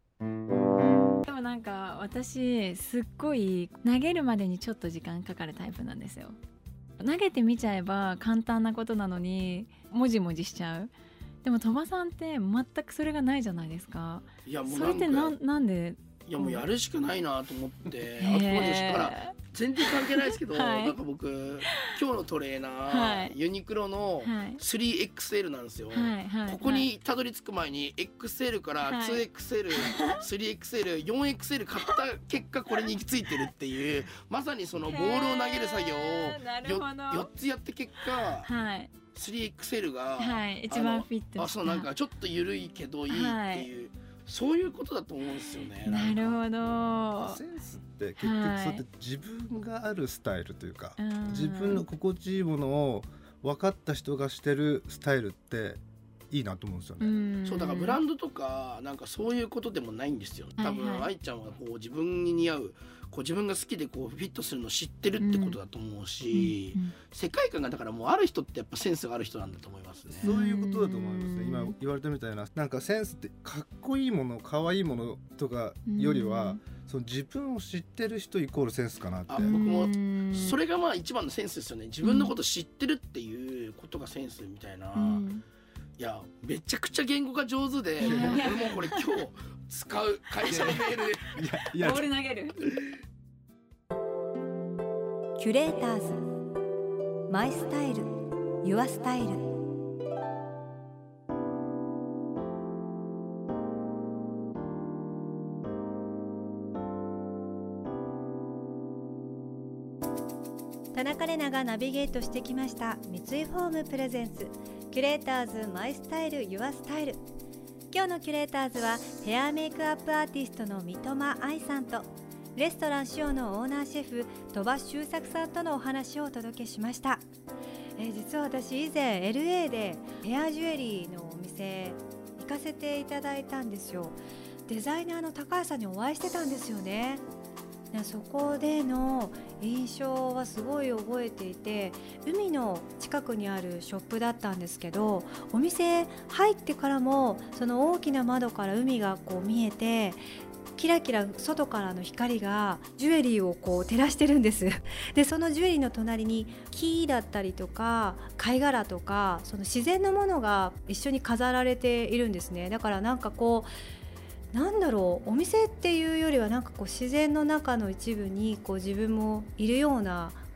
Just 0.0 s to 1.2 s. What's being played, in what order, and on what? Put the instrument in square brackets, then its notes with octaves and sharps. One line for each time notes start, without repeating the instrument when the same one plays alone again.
[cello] A2
[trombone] G2 [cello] B2
[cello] C3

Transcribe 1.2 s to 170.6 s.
でもなんか私すっごい投げるまでにちょっと時間かかるタイプなんですよ。投げてみちゃえば簡単なことなのにもじもじしちゃう。でも鳥羽さんって全くそれがないじゃないですか。いやもうそれってなんなんで？いやもうやるしかないなと思ってあとから全然関係ないですけど、はい、なんか僕今日のトレーナー、はい、ユニクロの 3XL なんですよ、はいはい、ここにたどり着く前に XL から 2XL3XL4XL 買った 結果これに行き着いてるっていうまさにそのボールを投げる作業を 4, つやって結果、はい 3XL が、はい、一番フィットあそうなんかちょっと緩いけどいいっていう、はい、そういうことだと思うんですよね。なるほど。センスって結局そうやって自分があるスタイルというか、はい、自分の心地いいものを分かった人がしてるスタイルっていいなと思うんですよね。そうだからブランドとかなんかそういうことでもないんですよ。多分、はいはい、愛ちゃんはこう自分に似合うこう自分が好きでこうフィットするのを知ってるってことだと思うし、うんうん、世界観がだからもうある人ってやっぱセンスがある人なんだと思いますね。そういうことだと思いますね。今言われたみたいななんかセンスってかっこいいもの可愛いものとかよりは、その自分を知ってる人イコールセンスかなって。僕もそれがまあ一番のセンスですよね。自分のこと知ってるっていうことがセンスみたいな。いやめちゃくちゃ言語が上手で、俺もこれ今日使う会社のメールで。いやボール投げるキュレーターズ My Style Your Style。田中れながナビゲートしてきました三井ホーム presents キュレーターズ My Style Your Style。今日のキュレーターズはヘアメイクアップアーティストの三苫愛さんとレストランシオのオーナーシェフ鳥羽周作さんとのお話をお届けしました、えー、実は私以前 LA でヘアジュエリーのお店 行かせていただいたんですよ。デザイナーの高橋さんにお会いしてたんですよね。そこでの印象はすごい覚えていて海の近くにあるショップだったんですけどお店入ってからもその大きな窓から海がこう見えてキラキラ外からの光がジュエリーをこう照らしてるんです。でそのジュエリーの隣に木だったりとか貝殻とかその自然のものが一緒に飾られているんですね。だからなんかこうなんだろうお店っていうよりはなんかこう自然の中の一部にこう自分もいるような